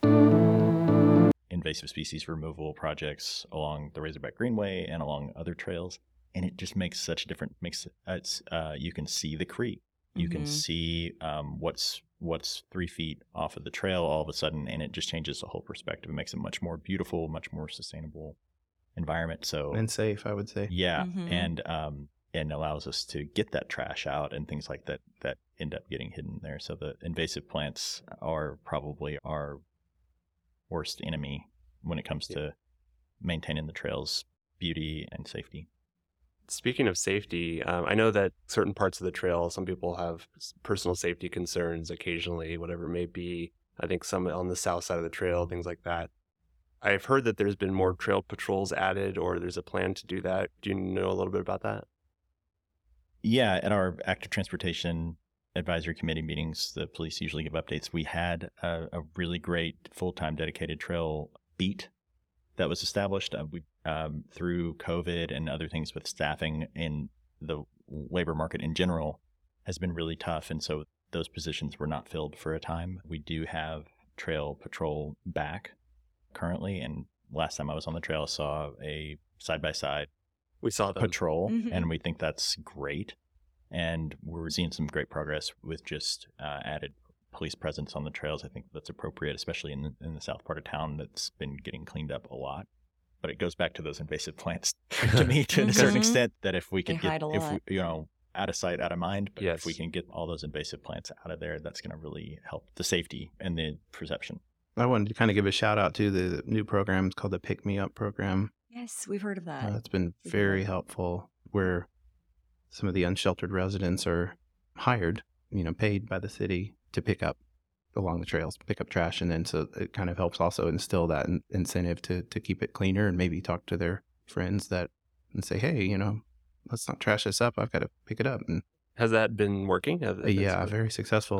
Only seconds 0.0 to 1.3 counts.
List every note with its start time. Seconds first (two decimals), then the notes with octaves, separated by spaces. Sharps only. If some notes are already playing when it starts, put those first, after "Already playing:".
0.03 A2 D4
0.31 E3
0.60 E3
0.88 A2 D4
1.16 F3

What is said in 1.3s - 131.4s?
invasive species removal projects along the Razorback Greenway and along other trails. and it just makes such a different makes it's uh, you can see the creek you can Mhm. see um, what's what's three feet off of the trail all of a sudden and it just changes the whole perspective. It makes it much more beautiful much more sustainable environment. So and safe, I would say. yeah Mhm. and um and allows us to get that trash out and things like that that end up getting hidden there. So the invasive plants are probably our worst enemy when it comes to maintaining the trails beauty and safety Speaking of safety, um, I know that certain parts of the trail, some people have personal safety concerns occasionally, whatever it may be. I think some on the south side of the trail, things like that. I've heard that there's been more trail patrols added, or there's a plan to do that. Do you know a little bit about that? Yeah, at our active transportation advisory committee meetings, the police usually give updates. We had a, a really great full time dedicated trail beat that was established. Uh, we um, through COVID and other things with staffing in the labor market in general has been really tough, and so those positions were not filled for a time. We do have trail patrol back currently, and last time I was on the trail, I saw a side by side We saw them. patrol, Mhm. and we think that's great. And we're seeing some great progress with just uh, added police presence on the trails. I think that's appropriate, especially in the, in the south part of town that's been getting cleaned up a lot. But it goes back to those invasive plants to me to a certain extent that if we They get, if we, you know, out of sight, out of mind, but if we can get all those invasive plants out of there, that's going to really help the safety and the perception. I wanted to kind of give a shout out to the new program. It's called the Pick Me Up program. Yes, we've heard of that. Uh, it's been we very have. helpful where some of the unsheltered residents are hired, you know, paid by the city to pick up along the trails, pick up trash. And then so it kind of helps also instill that in- incentive to, to keep it cleaner and maybe talk to their friends that and say, hey, you know, let's not trash this up. I've got to pick it up. And Has that been working? Uh, that's yeah, very successful.